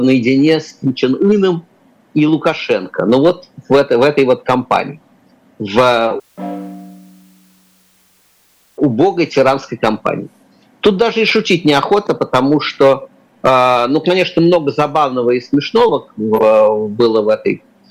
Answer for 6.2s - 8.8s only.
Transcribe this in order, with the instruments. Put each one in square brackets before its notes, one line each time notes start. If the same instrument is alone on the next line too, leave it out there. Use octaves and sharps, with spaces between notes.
[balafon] F#3 B3 D4 B4 C#5 F5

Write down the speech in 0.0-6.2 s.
наедине с Ким Чен Ыном, и Лукашенко. Ну вот в, это, в этой вот компании, в